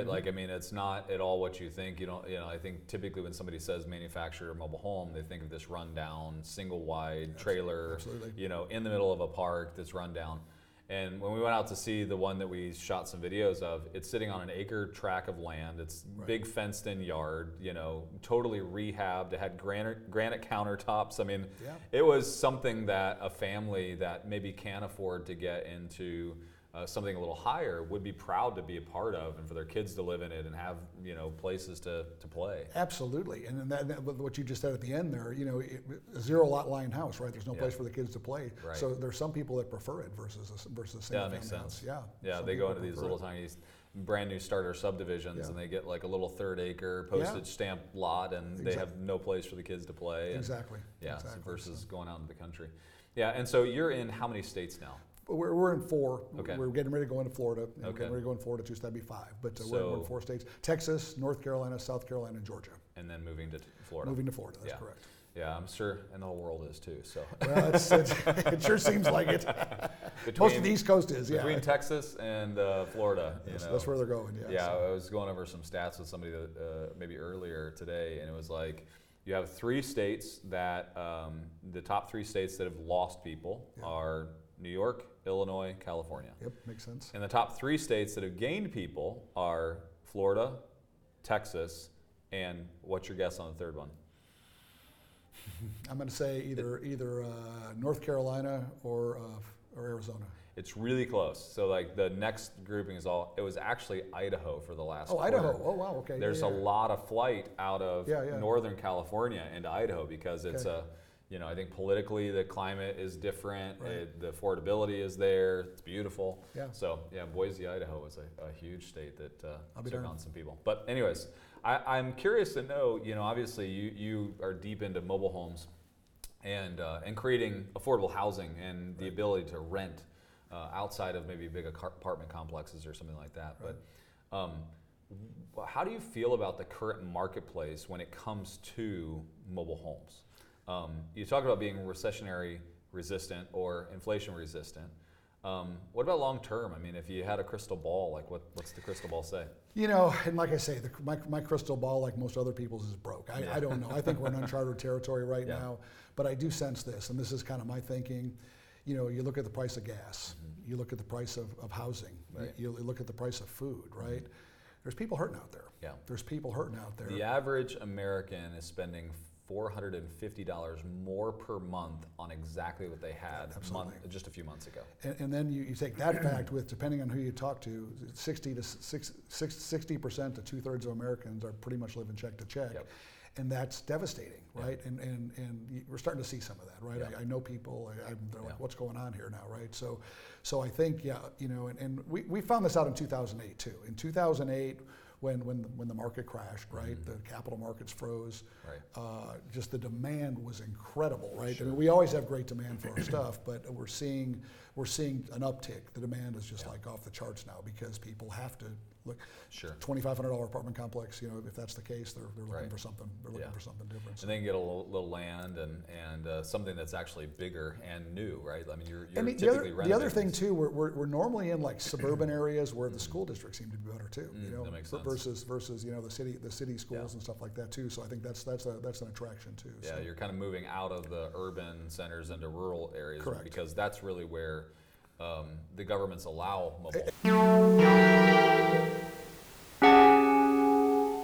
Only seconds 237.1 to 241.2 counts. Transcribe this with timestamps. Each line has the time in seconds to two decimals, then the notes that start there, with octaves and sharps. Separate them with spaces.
237.25 F#3 A3 A4
237.79 E3 G4 A#4
239.82 C#4 G4 G#4 F#5 G#5 A5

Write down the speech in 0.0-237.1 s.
Mm-hmm. Like I mean, it's not at all what you think. You don't, you know. I think typically when somebody says manufactured or mobile home, they think of this rundown, single wide trailer, absolutely. you know, in the middle of a park that's run down. And when we went out to see the one that we shot some videos of, it's sitting on an acre tract of land. It's big fenced in yard, you know, totally rehabbed. It had granite granite countertops. I mean, Yeah. it was something that a family that maybe can't afford to get into uh, something a little higher would be proud to be a part of and for their kids to live in it and have you know places to, to play Absolutely, and then that, that, what you just said at the end there, you know, it, a zero lot line house, right? There's no Yeah. place for the kids to play. Right. So there's some people that prefer it versus a, versus a yeah single that makes sense house. Yeah. yeah some they go into these little it. tiny brand new starter subdivisions Yeah. and they get like a little third acre postage stamp lot and they have no place for the kids to play and- Exactly. yeah so Exactly. versus going out into the country yeah and so you're in how many states now We're, we're in four. Okay. We're getting ready to go into Florida. and We're Okay. getting ready to go in Florida too, so that'd be five. But uh, we're, we're in four states: Texas, North Carolina, South Carolina, and Georgia. and then moving to Florida Moving to Florida. That's yeah. correct. Yeah, I'm sure, and the whole world is too. So Well, it's, it's, it sure seems like it. Most of the East Coast is, yeah. between Texas and uh, Florida, know. that's where they're going. Yeah. Yeah, so- I was going over some stats with somebody that, uh, maybe earlier today, and it was like you have three states that um, the top three states that have lost people Yeah. are New York, Illinois, California, Yep. Makes sense. and the top three states that have gained people are Florida, Texas, and what's your guess on the third one? I'm going to say either either uh, North Carolina or uh, or Arizona. It's really close. So like the next grouping is all. It was actually Idaho for the last. Oh, quarter. Idaho. Oh, wow. Okay. There's yeah, a lot of flight out of Yeah, yeah. Northern California into Idaho because it's Okay. a, you know, I think politically the climate is different. Right. It, the affordability is there. It's beautiful. Yeah. So yeah, Boise, Idaho is a, a huge state that uh, took darned. on some people. But anyways, I, I'm curious to know. You know, obviously you you are deep into mobile homes and uh, and creating affordable housing and the ability to rent uh, outside of maybe big apartment complexes or something like that. But um, how do you feel about the current marketplace when it comes to mobile homes? Um, you talk about being recessionary resistant or inflation resistant. Um, what about long term? I mean, if you had a crystal ball, like what, what's the crystal ball say? You know, and like I say, the, my, my crystal ball, like most other people's, is broke. I, Yeah. I don't know. I think we're in uncharted territory right Yeah. now, but I do sense this, and this is kind of my thinking. You know, you look at the price of gas, you look at the price of, of housing, Mm-hmm. Right. Mm-hmm. you, you look at the price of food, right? There's people hurting out there. Yeah. There's people hurting out there. The average American is spending $450 more per month on exactly what they had month, just a few months ago. And, and then you, you take that fact with, depending on who you talk to, 60 to 60 percent to two thirds of Americans are pretty much living check to check. Yep. And that's devastating, right? And, and, and we're starting to see some of that, right? I, I know people, I, I'm, they're like, what's going on here now, right? So, so I think, yeah, you know, and, and we, we found this out in 2008 too. In 2008, when, when, when the market crashed, right? The capital markets froze. Mm-hmm. Right. Uh, just the demand was incredible, right? I mean, we always have great demand for our stuff, but we're seeing we're seeing an uptick. The demand is just like off the charts now because people have to look. Sure. Twenty five hundred dollar apartment complex. You know, if that's the case, they're, they're looking Right. for something. They're looking Yeah. for something different. And they get a little, little land and, and uh, something that's actually bigger and new, right? I mean, you're, you're the, the typically other, the other thing too, we're, we're, we're normally in like suburban areas where the school districts seem to be better too. You Mm, know, that makes sense. Versus versus you know the city the city schools Yeah. and stuff like that too. So I think that's that's a that's an attraction too. Yeah, so. you're kind of moving out of the urban centers into rural areas Correct. because that's really where um, the governments allow mobile homes.